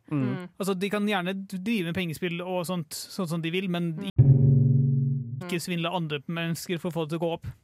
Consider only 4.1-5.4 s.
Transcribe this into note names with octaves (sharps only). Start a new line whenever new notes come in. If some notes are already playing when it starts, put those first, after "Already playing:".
A#2 C#3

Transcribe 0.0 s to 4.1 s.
Mm. Altså, De kan gjerne drive med pengespill og sånt, sånn som de vil, men Mm.